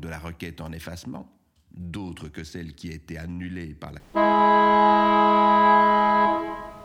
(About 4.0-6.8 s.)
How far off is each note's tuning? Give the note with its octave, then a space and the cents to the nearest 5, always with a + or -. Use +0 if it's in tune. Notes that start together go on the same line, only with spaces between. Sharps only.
G#3 +15 E4 +0 G#4 +20